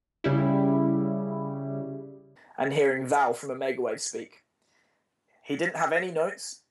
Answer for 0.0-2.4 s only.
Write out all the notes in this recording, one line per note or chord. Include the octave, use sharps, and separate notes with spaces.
C#3 G3 E4